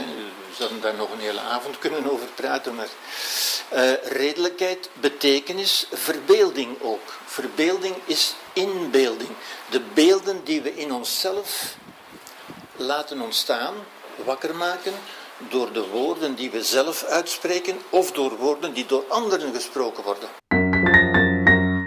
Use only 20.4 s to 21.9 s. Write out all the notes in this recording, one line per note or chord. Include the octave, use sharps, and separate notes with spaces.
F#2 B6
B6
F3 A6
A#6
F#2 A6
F#2 A#6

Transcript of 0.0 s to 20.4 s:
We zouden daar nog een hele avond kunnen over praten, maar uh, redelijkheid, betekenis, verbeelding ook. Verbeelding is inbeelding. De beelden die we in onszelf laten ontstaan, wakker maken, door de woorden die we zelf uitspreken of door woorden die door anderen gesproken worden.